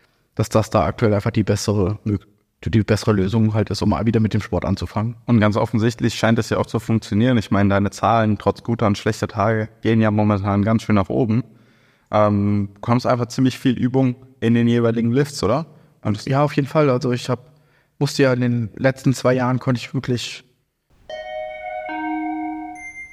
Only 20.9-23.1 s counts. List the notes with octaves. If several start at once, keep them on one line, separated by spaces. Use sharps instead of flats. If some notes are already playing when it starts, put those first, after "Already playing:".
D#5 F#5
D#4
C7